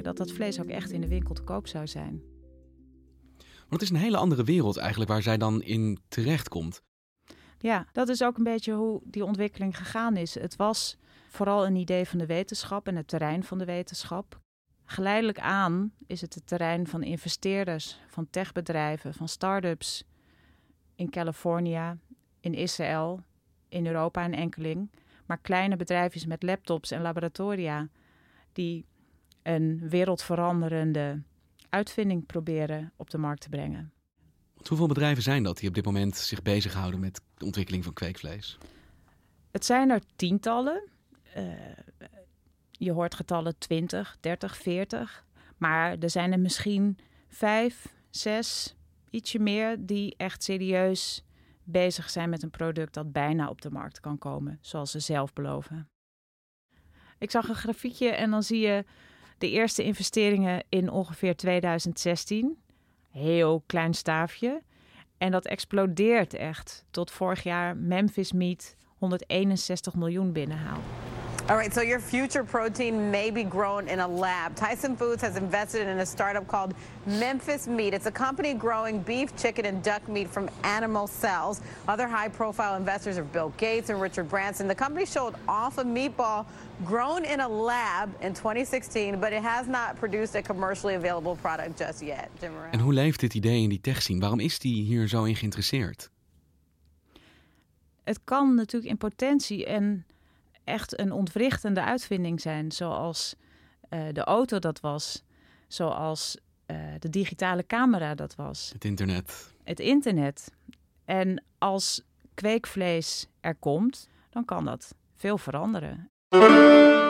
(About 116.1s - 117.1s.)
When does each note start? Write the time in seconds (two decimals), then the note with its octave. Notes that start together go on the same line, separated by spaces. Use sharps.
116.32 F#3
116.40 A3
116.47 D4